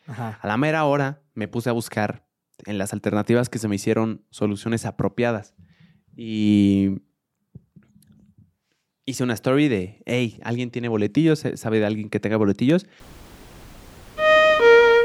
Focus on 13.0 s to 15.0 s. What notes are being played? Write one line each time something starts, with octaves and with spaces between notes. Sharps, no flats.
D#5
A#4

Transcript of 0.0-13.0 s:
Ajá. A la mera hora me puse a buscar en las alternativas que se me hicieron soluciones apropiadas. Y hice una story de, hey, ¿alguien tiene boletillos? Eh, ¿Sabe de alguien que tenga boletillos?